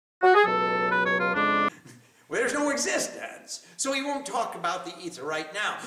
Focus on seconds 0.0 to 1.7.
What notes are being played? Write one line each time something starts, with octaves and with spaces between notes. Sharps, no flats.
F#4
G#4
C#2 B2 F#3 A4
B4
C#5
F4
F2 C#3 G#3 D4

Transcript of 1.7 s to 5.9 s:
well, there's no existence. So we won't talk about the ether right now.